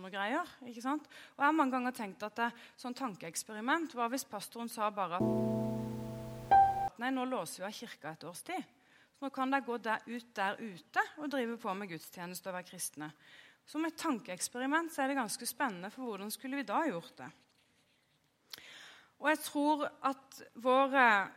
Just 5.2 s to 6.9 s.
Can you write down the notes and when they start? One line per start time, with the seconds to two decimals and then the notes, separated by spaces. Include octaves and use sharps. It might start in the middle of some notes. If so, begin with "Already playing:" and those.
Already playing: B2 A3 E4
6.51 G5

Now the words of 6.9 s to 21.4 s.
at nei, nå låser vi av kirka et års tid. Så nå kan de gå der, ut der ute og drive på med gudstjeneste og være kristne. Som et tankeeksperiment så er det ganske spennende, for hvordan skulle vi da gjort det? Og jeg tror at vår